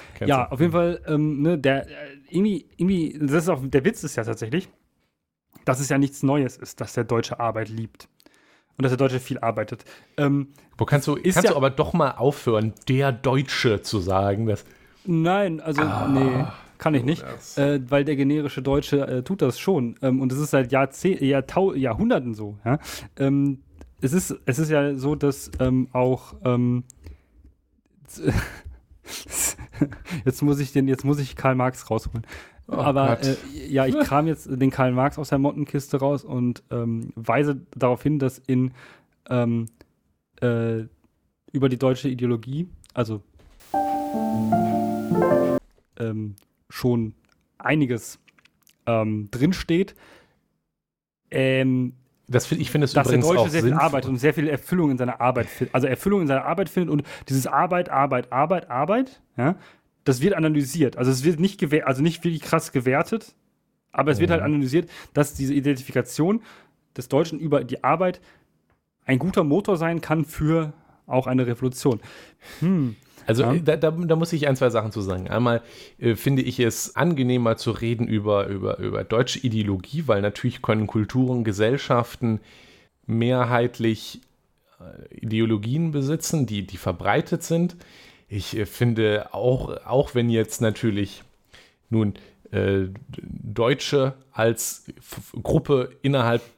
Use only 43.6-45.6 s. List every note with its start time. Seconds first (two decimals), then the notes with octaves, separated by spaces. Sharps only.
43.74 D4 G5
43.93 D4
44.14 A3
44.33 A2
44.52 F3 F5
44.72 D4
44.92 D4
45.11 F3 A4
45.22 C5
45.30 C3 D5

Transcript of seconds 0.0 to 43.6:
Kennst ja, du. auf jeden Fall, ähm, ne, der, äh, irgendwie, irgendwie, das ist auch, der Witz ist ja tatsächlich, dass es ja nichts Neues ist, dass der Deutsche Arbeit liebt. Und dass der Deutsche viel arbeitet. Ähm, Wo kannst du, kannst ja- du aber doch mal aufhören, der Deutsche zu sagen. Das, nein, also, nee, kann ich nicht. das- Äh, weil der generische Deutsche äh, tut das schon. Ähm, und es ist seit Jahrzeh Jahrtau Jahrhunderten so. Ja? Ähm, es, ist, es ist ja so, dass ähm, auch ähm, jetzt muss ich den, jetzt muss ich Karl Marx rausholen. Oh Aber äh, ja, ich kram jetzt den Karl Marx aus der Mottenkiste raus und ähm, weise darauf hin, dass in ähm, äh, über die deutsche Ideologie, also